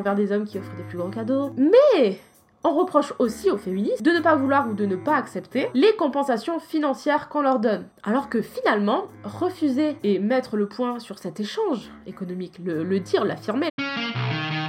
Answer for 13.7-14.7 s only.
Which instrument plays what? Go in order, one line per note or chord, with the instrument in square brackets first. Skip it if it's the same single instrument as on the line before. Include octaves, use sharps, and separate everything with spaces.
[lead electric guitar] C#4
A#3
B1
D#3
D#3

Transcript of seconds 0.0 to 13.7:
vers des hommes qui offrent des plus gros cadeaux. Mais on reproche aussi aux féministes de ne pas vouloir ou de ne pas accepter les compensations financières qu'on leur donne. Alors que finalement, refuser et mettre le point sur cet échange économique, le, dire, l'affirmer,